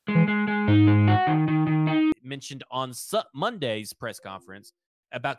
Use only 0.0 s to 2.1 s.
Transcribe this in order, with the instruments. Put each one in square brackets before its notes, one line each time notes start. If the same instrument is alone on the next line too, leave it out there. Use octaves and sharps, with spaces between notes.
[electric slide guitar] G#3
[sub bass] E3
[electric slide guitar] G#3
G#3
[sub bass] G#2 [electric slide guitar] D#4
[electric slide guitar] G#3
F#4
D#3
D#3
D#3
D#4